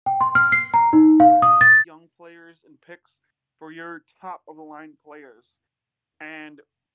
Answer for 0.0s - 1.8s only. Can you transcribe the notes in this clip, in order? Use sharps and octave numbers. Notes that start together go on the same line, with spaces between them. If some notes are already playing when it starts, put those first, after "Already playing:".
G5
C6
F6
C7
A#5
D#4
F5
D#6
A6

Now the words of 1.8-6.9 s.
young players and picks for your top of the line players. And